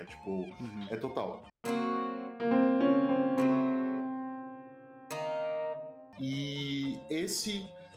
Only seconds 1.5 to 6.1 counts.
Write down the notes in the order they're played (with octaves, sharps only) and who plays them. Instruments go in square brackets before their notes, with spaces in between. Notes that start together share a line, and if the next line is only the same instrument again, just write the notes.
[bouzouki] F#3 C4 D#4 F#4 [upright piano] A#3
[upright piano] A#3
C4
C#4
C4
[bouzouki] C#3 F#3 A3 [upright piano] C4
[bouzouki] D#3 A#3 D#4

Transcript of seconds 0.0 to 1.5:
É tipo. Uhum. É total.